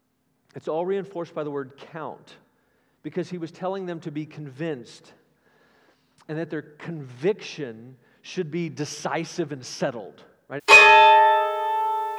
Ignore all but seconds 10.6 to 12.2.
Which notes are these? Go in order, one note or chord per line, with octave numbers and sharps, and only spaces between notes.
G#4 A4 C#5 D#5